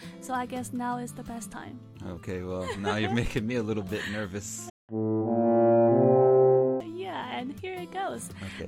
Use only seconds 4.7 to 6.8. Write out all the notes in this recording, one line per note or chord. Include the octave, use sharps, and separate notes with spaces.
A2
A#2
C3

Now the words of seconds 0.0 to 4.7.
So I guess now is the best time. Okay, well, now you're making me a little bit nervous.